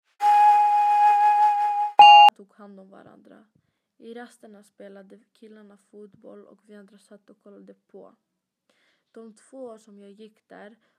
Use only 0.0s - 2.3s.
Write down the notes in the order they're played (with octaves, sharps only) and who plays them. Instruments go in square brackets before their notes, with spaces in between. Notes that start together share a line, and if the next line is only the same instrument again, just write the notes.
[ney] G#5
[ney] F5 [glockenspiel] G#5 F7